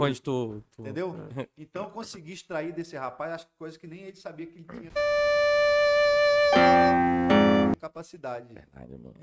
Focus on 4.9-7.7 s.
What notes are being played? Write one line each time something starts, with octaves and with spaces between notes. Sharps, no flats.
D5
F2 C5 G5
G#2 D5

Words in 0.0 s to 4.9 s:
onde tu, tu- Entendeu? Então eu consegui extrair desse rapaz as coisas que nem ele sabia que ele tinha